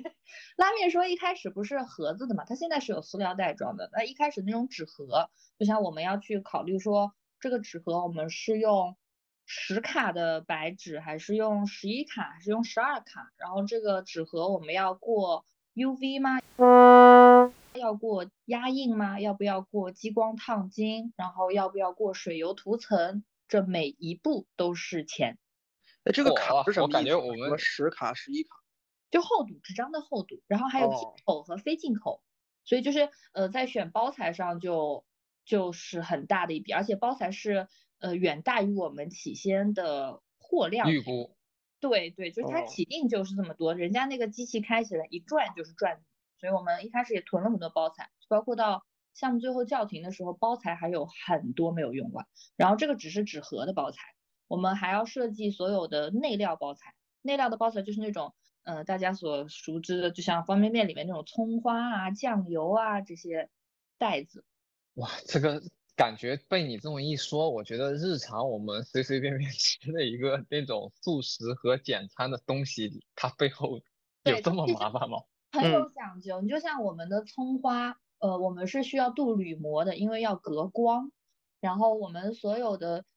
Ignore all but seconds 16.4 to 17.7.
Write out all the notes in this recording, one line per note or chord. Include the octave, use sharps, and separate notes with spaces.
B3